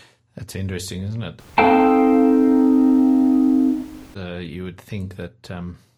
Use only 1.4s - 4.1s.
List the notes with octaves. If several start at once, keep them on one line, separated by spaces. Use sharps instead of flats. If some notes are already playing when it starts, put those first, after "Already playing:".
C4 D#4 A4 F5 G5 A5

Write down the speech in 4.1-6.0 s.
Uh, you would think that um,